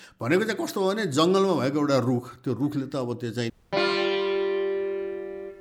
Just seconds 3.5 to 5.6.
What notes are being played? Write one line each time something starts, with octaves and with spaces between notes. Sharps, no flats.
G3 F4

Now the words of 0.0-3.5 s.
भनेको चाहिँ कस्तो हो भने जङ्गलमा भएको एउटा रुख त्यो रुखले त अब त्यो चाहिँ